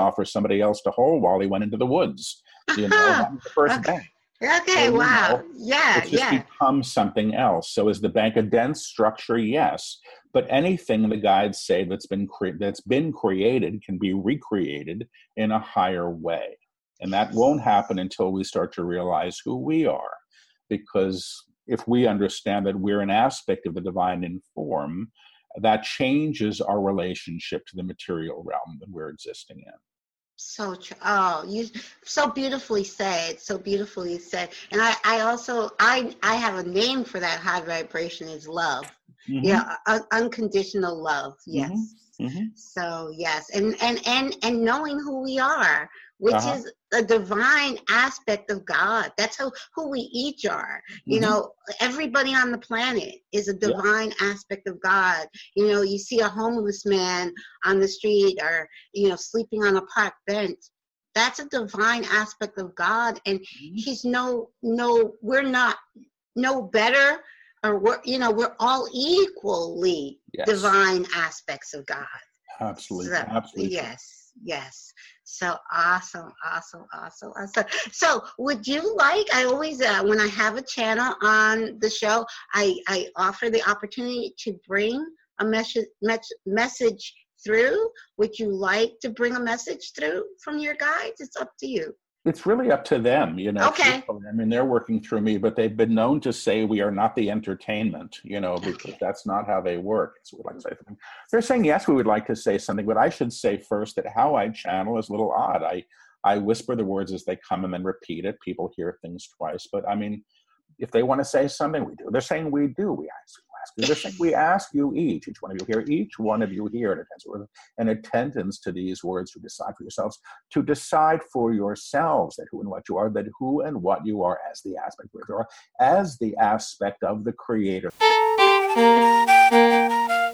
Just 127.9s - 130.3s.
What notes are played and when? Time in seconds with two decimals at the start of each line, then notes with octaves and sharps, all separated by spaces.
128.01 A4 A#5
128.38 G4 C6
128.61 G5
128.68 A5
128.76 A#3 A#5
129.01 A#5
129.27 G5
129.52 A#3 G5
129.70 G5
129.89 A#5
130.08 F5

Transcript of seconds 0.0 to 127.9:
off for somebody else to hold while he went into the woods. You know, the first okay. bank. Okay, and, wow. Know, yeah, it just yeah. becomes something else. So is the bank a dense structure? Yes. But anything the guides say that's been cre- that's been created can be recreated in a higher way. And that won't happen until we start to realize who we are. Because if we understand that we're an aspect of the divine in form, that changes our relationship to the material realm that we're existing in. So oh, you so beautifully said, so beautifully said. And I, I also I I have a name for that high vibration is love. Mm-hmm. Yeah, un- unconditional love. Yes. Mm-hmm. Mm-hmm. So yes, and and and and knowing who we are, which uh-huh. is a divine aspect of God. That's how who we each are. You mm-hmm. know, everybody on the planet is a divine yeah. aspect of God. You know, you see a homeless man on the street or you know sleeping on a park bench. That's a divine aspect of God, and mm-hmm. He's no no. We're not no better, or we're you know we're all equally yes. divine aspects of God. Absolutely, so, absolutely. Yes yes. So awesome, awesome, awesome, awesome. So would you like, I always, uh, when I have a channel on the show, I, I offer the opportunity to bring a message, message through. Would you like to bring a message through from your guides? It's up to you it's really up to them, you know. Okay. I mean, they're working through me, but they've been known to say we are not the entertainment, you know, because that's not how they work. So like to say something. They're saying yes, we would like to say something, but I should say first that how I channel is a little odd. I I whisper the words as they come and then repeat it. People hear things twice, but I mean, if they want to say something, we do. They're saying we do. We ask ask. Just we ask you each, each one of you here, each one of you here in attendance, an attendance to these words to decide for yourselves, to decide for yourselves that who and what you are, that who and what you are as the aspect of you are, as the aspect of the creator